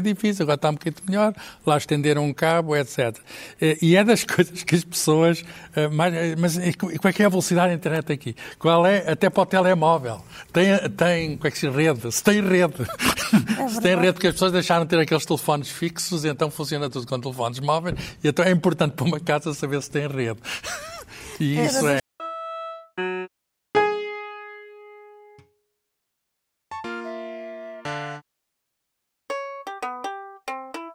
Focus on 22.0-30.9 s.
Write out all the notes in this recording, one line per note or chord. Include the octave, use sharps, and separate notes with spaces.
E5
F#3
G#4 G#5
A5 C#6
A#3 F4 F6
E5
D3 D4 F5
C#5
G4
B3
G4
C4
E4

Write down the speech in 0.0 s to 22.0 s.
difícil. Agora está um bocadinho melhor, lá estenderam um cabo, etc. Eh, e é das coisas que as pessoas. Eh, mais, mas qual é que é a velocidade da internet aqui? Qual é? Até para o telemóvel. Tem, tem como é que se rede? Se tem rede. É se tem rede, porque as pessoas deixaram de ter aqueles telefones fixos, então funciona tudo com telefones móveis, e então é importante para uma casa saber se tem rede. E cada vez